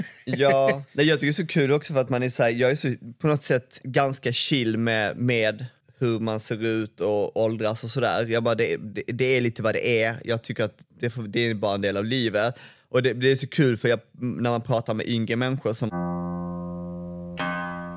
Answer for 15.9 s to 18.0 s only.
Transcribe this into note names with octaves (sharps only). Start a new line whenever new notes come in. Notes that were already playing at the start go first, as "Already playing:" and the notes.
Already playing: F2
F2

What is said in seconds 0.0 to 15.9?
Ja, nej, jag tycker det är så kul också för att man är så här, jag är så, på något sätt ganska chill med, med hur man ser ut och åldras och sådär. Jag bara, det, det, det är lite vad det är. Jag tycker att det, det är bara en del av livet. Och det, det är så kul för jag, när man pratar med yngre människor som